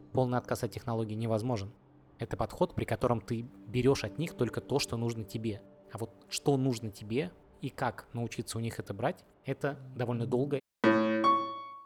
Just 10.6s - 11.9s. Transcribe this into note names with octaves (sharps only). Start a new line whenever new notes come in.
A2
C#6